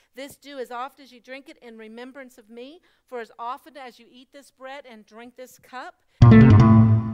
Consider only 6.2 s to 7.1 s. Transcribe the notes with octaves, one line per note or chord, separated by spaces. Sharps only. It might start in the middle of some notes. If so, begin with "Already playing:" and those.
A#2
A3
C3
G#2
A2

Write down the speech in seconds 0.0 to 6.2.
This do as oft as you drink it in remembrance of me. For as often as you eat this bread and drink this cup,